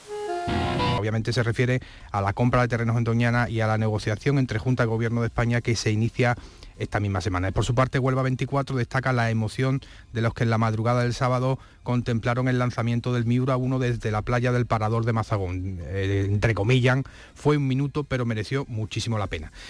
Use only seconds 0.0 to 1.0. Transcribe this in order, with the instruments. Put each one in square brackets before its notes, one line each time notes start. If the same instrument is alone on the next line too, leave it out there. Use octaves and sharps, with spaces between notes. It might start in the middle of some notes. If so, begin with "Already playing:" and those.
[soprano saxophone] G#4
F4
[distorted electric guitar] B1 [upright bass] F2 E3
[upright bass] G2 D#3 [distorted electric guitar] B2 B4 [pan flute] B5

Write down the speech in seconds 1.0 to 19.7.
Obviamente se refiere a la compra de terrenos en Doñana y a la negociación entre Junta y Gobierno de España que se inicia esta misma semana. Y por su parte, Huelva 24 destaca la emoción de los que en la madrugada del sábado contemplaron el lanzamiento del Miura 1 desde la playa del Parador de Mazagón. Eh, entre comillas, fue un minuto, pero mereció muchísimo la pena.